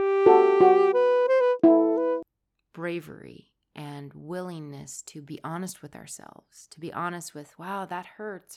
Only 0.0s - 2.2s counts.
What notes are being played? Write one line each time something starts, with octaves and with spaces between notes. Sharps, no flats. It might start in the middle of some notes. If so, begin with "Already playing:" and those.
Already playing: G4
F#4 A4
F#4
B4
C5
B4
E4 A4
B4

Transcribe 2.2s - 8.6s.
bravery and willingness to be honest with ourselves, to be honest with, wow, that hurts,